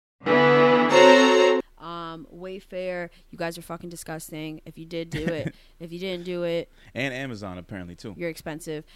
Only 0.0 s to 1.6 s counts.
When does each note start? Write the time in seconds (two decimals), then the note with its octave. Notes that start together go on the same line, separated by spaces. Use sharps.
0.25 D3 E3 B3
0.91 C4 F#4 A4 C5 C#5 A#5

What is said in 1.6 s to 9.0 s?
Um, Wayfair, you guys are fucking disgusting. If you did do it, if you didn't do it, And Amazon apparently too. you're expensive.